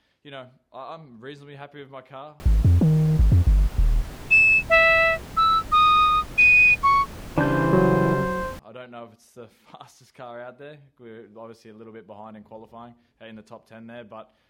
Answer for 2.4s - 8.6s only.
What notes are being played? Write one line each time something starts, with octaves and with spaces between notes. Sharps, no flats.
G#1
F2
D#3
G#1
F2
G1
D#1
E7
E5
E6
D#6
D#7
C#6
C#3 E3 G3 D4 C5 G6
F#3